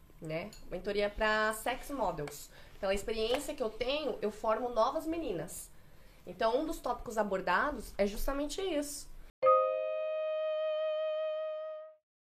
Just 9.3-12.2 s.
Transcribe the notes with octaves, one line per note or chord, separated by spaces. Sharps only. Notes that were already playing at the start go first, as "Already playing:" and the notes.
C5 D#5 D#6